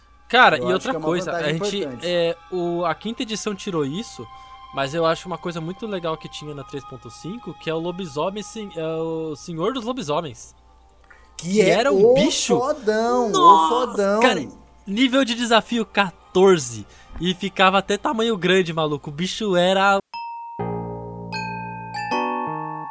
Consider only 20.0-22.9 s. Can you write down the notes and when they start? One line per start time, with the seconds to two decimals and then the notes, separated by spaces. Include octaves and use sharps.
20.14 A#5
20.59 A#1 G#4 G5
21.33 A5 G6 D#7
21.94 G#5 A6 E7
22.11 B3 D4 F#4 A5 A#5 C#6
22.47 D#3